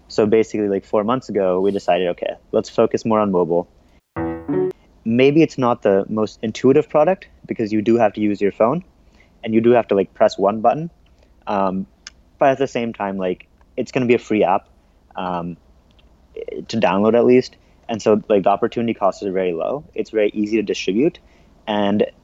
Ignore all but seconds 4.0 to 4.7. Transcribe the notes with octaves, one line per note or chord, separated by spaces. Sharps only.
E2
D3 F#3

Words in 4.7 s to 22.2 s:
Maybe it's not the most intuitive product because you do have to use your phone, and you do have to like press one button. Um, but at the same time, like it's going to be a free app um, to download at least, and so like the opportunity costs are very low. It's very easy to distribute, and